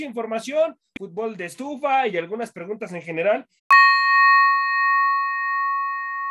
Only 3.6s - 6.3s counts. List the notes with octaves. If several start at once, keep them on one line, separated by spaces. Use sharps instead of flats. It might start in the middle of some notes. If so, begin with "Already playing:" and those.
C#6 A#6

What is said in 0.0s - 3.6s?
información, fútbol de estufa y algunas preguntas en general